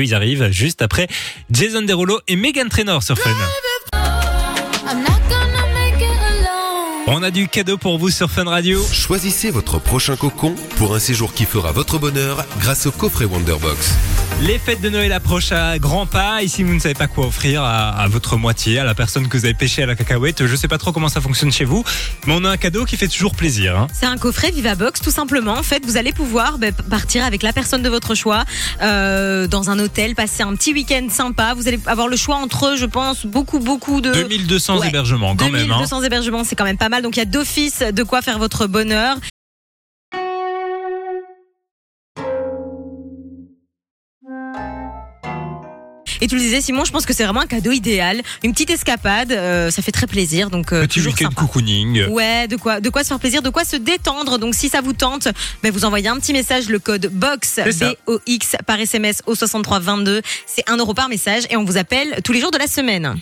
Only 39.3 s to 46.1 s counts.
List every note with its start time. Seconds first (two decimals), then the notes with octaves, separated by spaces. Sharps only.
40.13 F#4
42.16 F2 C#4 A#4 E5
44.23 C4
44.54 B1 G#3 A4 E5
44.93 F5
45.23 D#2 B2 F#3 B3 F4 C6
45.63 D#4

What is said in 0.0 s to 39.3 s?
Ils arrivent juste après Jason Derulo et Megan Trainor sur Fun. On a du cadeau pour vous sur Fun Radio. Choisissez votre prochain cocon pour un séjour qui fera votre bonheur grâce au coffret Wonderbox. Les fêtes de Noël approchent à grands pas. Ici, vous ne savez pas quoi offrir à, à votre moitié, à la personne que vous avez pêché à la cacahuète. Je sais pas trop comment ça fonctionne chez vous, mais on a un cadeau qui fait toujours plaisir. hein. C'est un coffret Vivabox, tout simplement. En fait, vous allez pouvoir ben, partir avec la personne de votre choix euh, dans un hôtel, passer un petit week-end sympa. Vous allez avoir le choix entre, je pense, beaucoup, beaucoup de 2200 Ouais. hébergements quand même. hein. 2200 hébergements, c'est quand même pas mal. Donc il y a d'office de quoi faire votre bonheur.